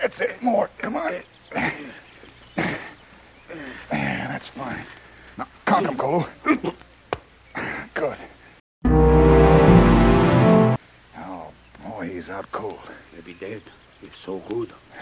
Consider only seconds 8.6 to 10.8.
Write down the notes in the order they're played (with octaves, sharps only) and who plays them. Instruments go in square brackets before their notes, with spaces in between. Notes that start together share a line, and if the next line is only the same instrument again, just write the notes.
[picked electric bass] B1 B3 [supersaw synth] G2 C3 E3 [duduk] D#3
[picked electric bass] G1 A#2 [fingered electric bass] F3
[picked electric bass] B2 [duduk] A3